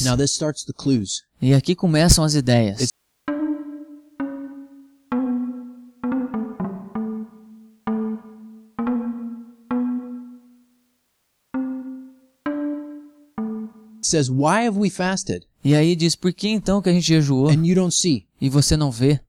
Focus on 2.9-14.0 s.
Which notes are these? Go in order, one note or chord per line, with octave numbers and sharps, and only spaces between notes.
D4
D#4
D4
C#4
B3
C4
B3
B3
C4
B3
A3
F#3
G3
A3
A3
A#3
B3
A#3
B3
C4
D4
A3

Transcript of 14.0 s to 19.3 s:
says, Why have we fasted E aí diz, por que então que a gente jejuou and you don't see? E você não vê?